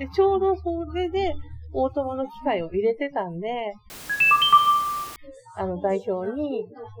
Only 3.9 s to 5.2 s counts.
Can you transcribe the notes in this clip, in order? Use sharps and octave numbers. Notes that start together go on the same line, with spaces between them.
G#6
E7
D6
G7
D6